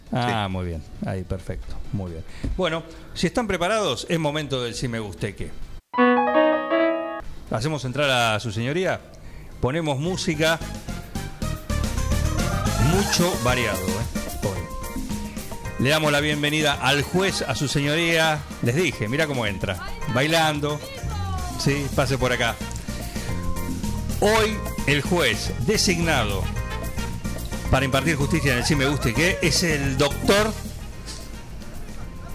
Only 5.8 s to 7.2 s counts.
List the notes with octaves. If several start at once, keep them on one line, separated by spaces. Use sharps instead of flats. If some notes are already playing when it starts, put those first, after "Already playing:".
B5
B3 C#6
G#5
D#5
D#4 C#5
D#5
E4 C#5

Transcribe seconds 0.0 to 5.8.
Ah, muy bien. Ahí, perfecto. Muy bien. Bueno, si están preparados, es momento del si me guste que.